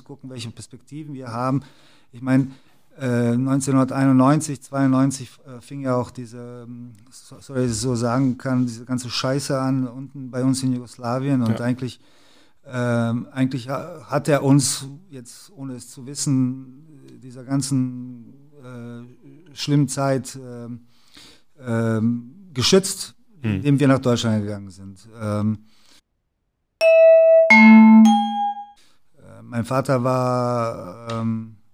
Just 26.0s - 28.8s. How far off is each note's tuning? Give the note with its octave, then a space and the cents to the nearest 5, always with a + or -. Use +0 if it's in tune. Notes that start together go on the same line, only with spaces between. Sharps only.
E5 -20
A3 +5
G#5 -35